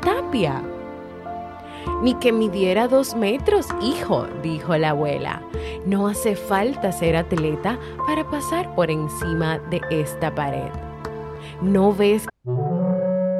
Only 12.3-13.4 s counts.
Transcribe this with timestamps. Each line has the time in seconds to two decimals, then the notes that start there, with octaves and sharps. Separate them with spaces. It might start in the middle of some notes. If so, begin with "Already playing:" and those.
12.47 B2
12.57 D3
12.69 F3
12.79 F#3